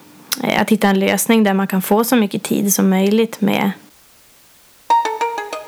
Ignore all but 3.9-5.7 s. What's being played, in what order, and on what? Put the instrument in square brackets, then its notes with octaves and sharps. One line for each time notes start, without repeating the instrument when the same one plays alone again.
[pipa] A#5
A4
A#4
G#4
D#5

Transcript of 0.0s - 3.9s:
eh, att hitta en lösning där man kan få så mycket tid som möjligt med